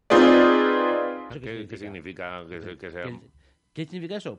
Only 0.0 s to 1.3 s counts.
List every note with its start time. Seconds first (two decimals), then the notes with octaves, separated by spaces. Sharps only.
0.10 C4 D#4 F4 G#4 B4 D5